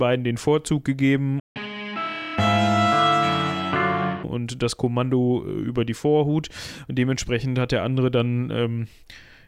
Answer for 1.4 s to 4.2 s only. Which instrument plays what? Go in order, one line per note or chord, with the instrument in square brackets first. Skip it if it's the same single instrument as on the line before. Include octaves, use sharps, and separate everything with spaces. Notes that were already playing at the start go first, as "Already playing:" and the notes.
[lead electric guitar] G#3 G#4
[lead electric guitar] D#4 E5 [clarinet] E6
[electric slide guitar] G#2 [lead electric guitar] A3 [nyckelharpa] E4 E5 [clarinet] F5
[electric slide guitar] D3
[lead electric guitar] F#2
[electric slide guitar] D3 F4 [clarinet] F#4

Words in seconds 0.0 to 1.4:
beiden den Vorzug gegeben